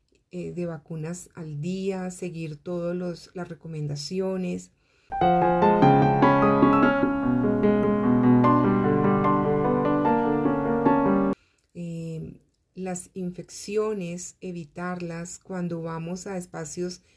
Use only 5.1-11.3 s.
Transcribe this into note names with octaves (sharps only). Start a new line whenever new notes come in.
G5
F3 F#5
F3 G#5
G#3 A5
C#3 G5
C#3 G5
C#4 B5
G#3 D#6
C#4
E6
C#4 F6
C#4
B2
G#3
G#3
G#3
B2
B2
D4 C6
G3
D3
G3
D4 C6
D3
B3
D4
A#3 A5
D3
C#4
A#3
C#4 A5
G3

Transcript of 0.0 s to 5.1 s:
eh, de vacunas al día, seguir todas las recomendaciones.